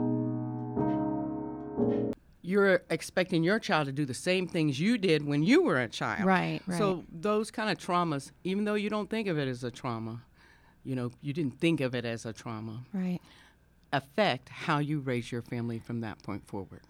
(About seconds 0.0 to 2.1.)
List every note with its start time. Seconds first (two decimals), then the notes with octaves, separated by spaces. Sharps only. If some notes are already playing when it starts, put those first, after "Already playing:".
Already playing: B2 G#3 D#4
0.76 C#2 C#3 G#3 D#4
1.77 B1 A#2 G#3 C#4 G#4